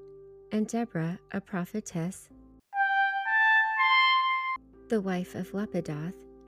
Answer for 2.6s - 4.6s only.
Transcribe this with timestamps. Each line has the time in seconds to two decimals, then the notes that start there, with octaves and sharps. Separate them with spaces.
2.75 G5
3.27 A5
3.79 C6